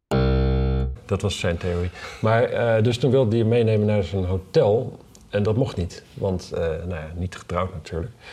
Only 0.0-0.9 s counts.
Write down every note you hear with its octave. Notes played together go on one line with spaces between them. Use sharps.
C2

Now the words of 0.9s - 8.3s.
Dat was zijn theorie. Maar dus toen wilde hij hem meenemen naar zijn hotel. En dat mocht niet. Want, nou ja, niet getrouwd natuurlijk.